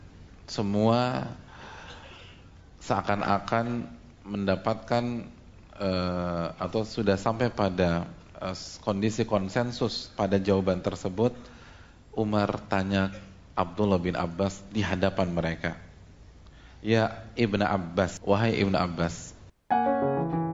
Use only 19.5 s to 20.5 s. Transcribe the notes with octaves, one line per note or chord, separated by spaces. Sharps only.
A#3 F#5 G#5
C#4
C#3
E3
E3